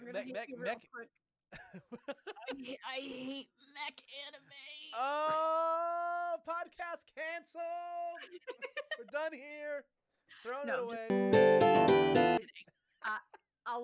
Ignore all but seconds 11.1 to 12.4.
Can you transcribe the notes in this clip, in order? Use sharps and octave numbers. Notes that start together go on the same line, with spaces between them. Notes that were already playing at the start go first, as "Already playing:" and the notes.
Already playing: G3 B3
D3 A4 C5
F4 A4
E2
G4 B4
B3 F4 A4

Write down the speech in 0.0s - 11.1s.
mech, mech, mech. I, hate- I hate mech anime. oh, podcast canceled. We're done here. Throwing no, it away.